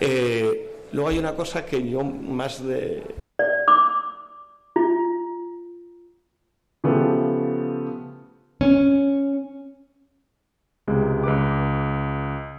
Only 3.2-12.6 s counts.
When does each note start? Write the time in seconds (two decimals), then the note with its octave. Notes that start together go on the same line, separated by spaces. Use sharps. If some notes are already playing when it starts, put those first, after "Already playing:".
3.39 D5
3.68 D6
4.76 F4
6.84 C#3 F3 A3 B3 G4 A4
8.61 C#4
10.87 C#2 C3 G#3
11.24 C#2 B4 D6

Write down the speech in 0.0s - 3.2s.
luego hay una cosa que yo, más de,